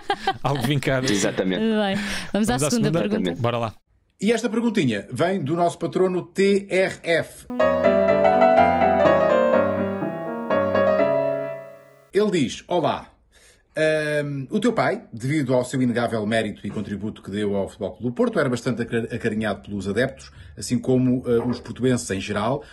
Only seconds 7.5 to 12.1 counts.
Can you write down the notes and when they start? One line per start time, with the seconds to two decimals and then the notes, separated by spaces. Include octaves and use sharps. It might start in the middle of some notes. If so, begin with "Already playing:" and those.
Already playing: B3
7.60 F2 C#5 D#5
7.84 G3 D5 E5
8.08 D3 D5 E5
8.24 E5 F#5
8.32 B3
8.41 E5 F#5
8.57 F2 F5 G5
8.81 G3 E5 F#5
9.00 D5
9.04 E3 C#5 D#5
9.20 D#5
9.29 A#3 C5 D5
9.53 G2 C#5 D#5
9.77 G3
10.01 E3
10.26 A#3
10.50 G2 C#5 D#5
10.74 G3 C#5 D#5
10.87 D#5
10.99 C#3 D5 E5